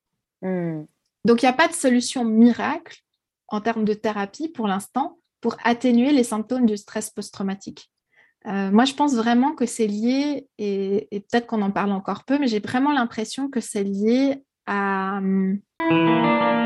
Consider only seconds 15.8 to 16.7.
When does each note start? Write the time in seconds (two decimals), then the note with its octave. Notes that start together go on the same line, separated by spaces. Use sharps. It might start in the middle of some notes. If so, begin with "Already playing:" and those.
Already playing: E4
15.90 E3
16.07 A#3
16.24 D4
16.41 A#3